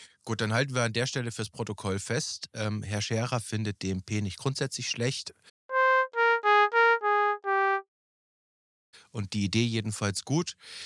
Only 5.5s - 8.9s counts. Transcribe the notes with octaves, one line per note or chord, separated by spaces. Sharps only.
C5
A#4
G#4
A#4
G#4
G4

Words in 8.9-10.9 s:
und die Idee jedenfalls gut.